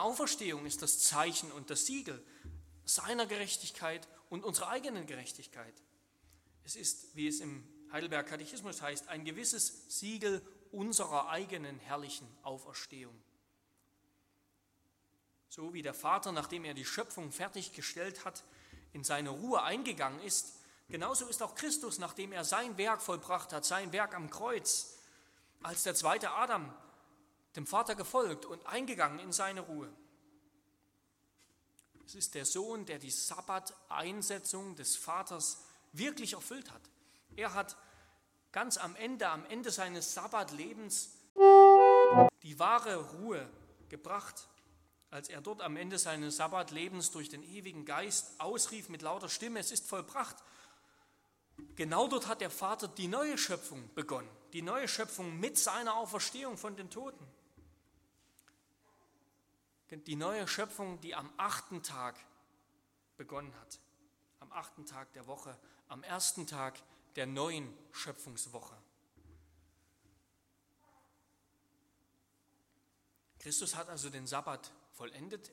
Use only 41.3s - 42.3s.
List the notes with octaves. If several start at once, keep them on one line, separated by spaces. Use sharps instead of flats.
G4
B4
A#2 F3 B3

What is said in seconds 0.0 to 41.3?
Auferstehung ist das Zeichen und das Siegel seiner Gerechtigkeit und unserer eigenen Gerechtigkeit. Es ist, wie es im Heidelberg Katechismus heißt, ein gewisses Siegel unserer eigenen herrlichen Auferstehung. So wie der Vater, nachdem er die Schöpfung fertiggestellt hat, in seine Ruhe eingegangen ist, genauso ist auch Christus, nachdem er sein Werk vollbracht hat, sein Werk am Kreuz, als der zweite Adam, dem Vater gefolgt und eingegangen in seine Ruhe. Es ist der Sohn, der die Sabbat-Einsetzung des Vaters wirklich erfüllt hat. Er hat ganz am Ende, am Ende seines Sabbatlebens